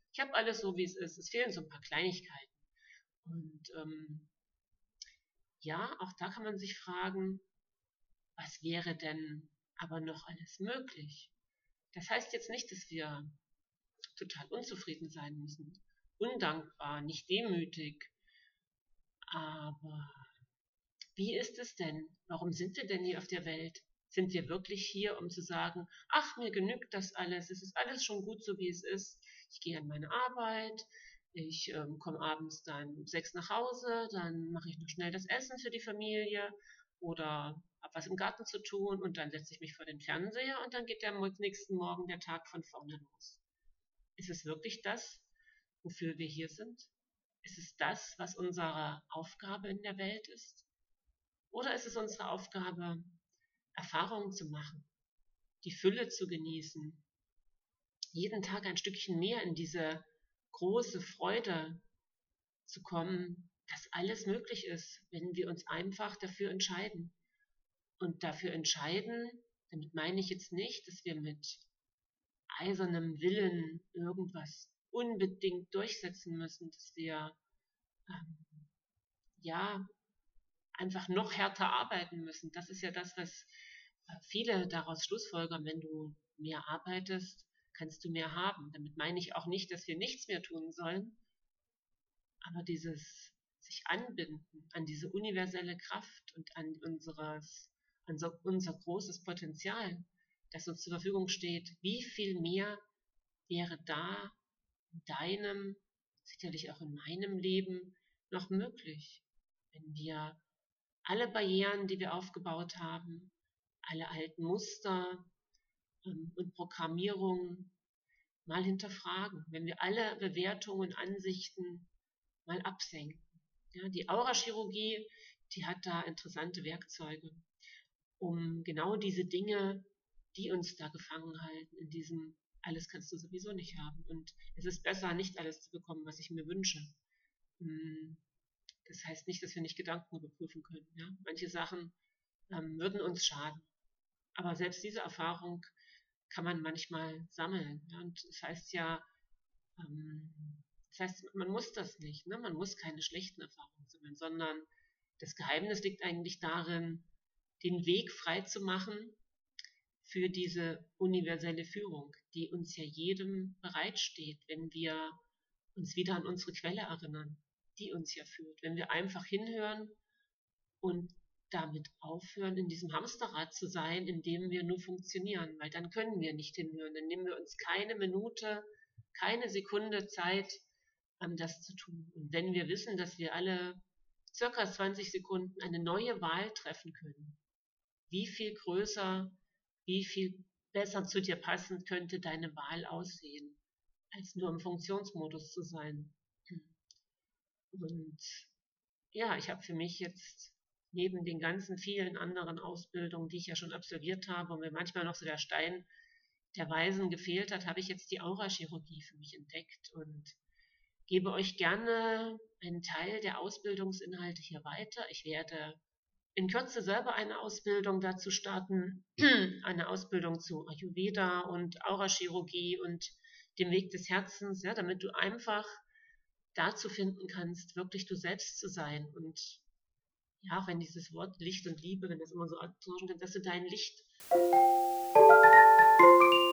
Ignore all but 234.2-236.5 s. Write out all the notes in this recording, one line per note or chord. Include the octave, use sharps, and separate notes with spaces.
F4 C5 F5
G5
G4 A4 D5 A5
F5 F6
A5 A6
A#6
A5 A6
A5 A6
F4 C5 C6 C7
D6 D7
F7